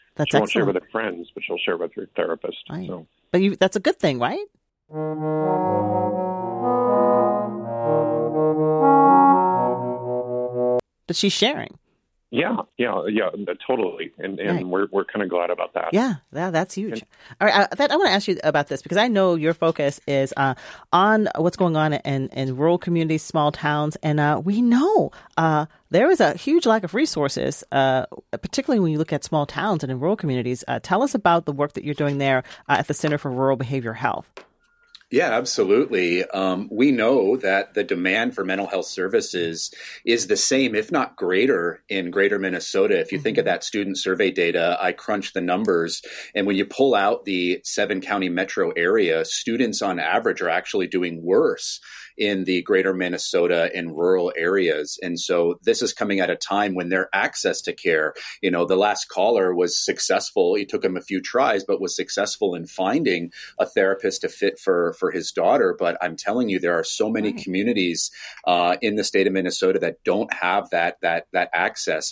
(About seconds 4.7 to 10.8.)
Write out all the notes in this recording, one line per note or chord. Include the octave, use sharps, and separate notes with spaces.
D#3
D#3
F#3
G#2
F#3
F#3
A#2
B3
G#3
A#2
A#2
A#2
D#3
D#3
D#3
D#3
C#4
F#3
F#3
B2
B2
B2
B2
B2